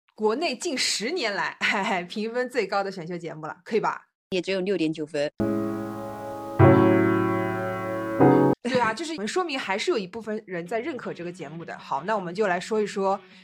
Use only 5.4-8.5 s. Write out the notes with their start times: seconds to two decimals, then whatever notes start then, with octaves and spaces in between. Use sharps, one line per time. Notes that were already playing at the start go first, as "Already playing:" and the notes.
Already playing: A2 G#3 C#4 E4
6.59 A2 F#3 C#4 E4
8.19 C#3 F#3 B3 D#4 G#4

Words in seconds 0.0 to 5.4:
国内近十年来嘿嘿评分最高的选秀节目了，可以吧？也只有六点九分。